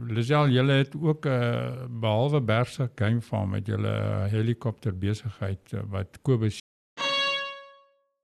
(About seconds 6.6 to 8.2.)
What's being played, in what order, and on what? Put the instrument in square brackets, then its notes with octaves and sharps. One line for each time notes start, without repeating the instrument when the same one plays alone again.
[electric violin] C#5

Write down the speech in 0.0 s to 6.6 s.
Lisel julle het ook 'n uh, behalwe Bergse Game Farm het julle uh, helikopter besigheid uh, wat Kobus